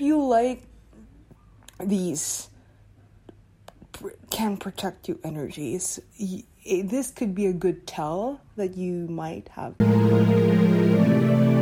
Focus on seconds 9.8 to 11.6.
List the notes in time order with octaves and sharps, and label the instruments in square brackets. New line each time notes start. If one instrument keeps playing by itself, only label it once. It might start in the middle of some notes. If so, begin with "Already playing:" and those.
Already playing: [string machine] A2 F3 G#3 A#4
C3 E3 A3 D5